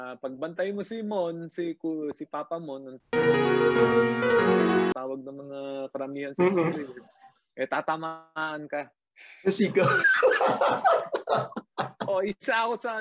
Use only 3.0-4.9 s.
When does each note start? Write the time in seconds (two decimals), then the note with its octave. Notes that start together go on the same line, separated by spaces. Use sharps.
3.13 C#3 E3 B3 A#4
3.23 A#4
3.34 G#4
3.45 F#4
3.60 A#4
3.75 B2 A#3 A#4
3.92 A#4
4.22 B4
4.30 A#4
4.38 A#2 F#3 A#3 G#4
4.48 F#4
4.60 E4
4.69 F#4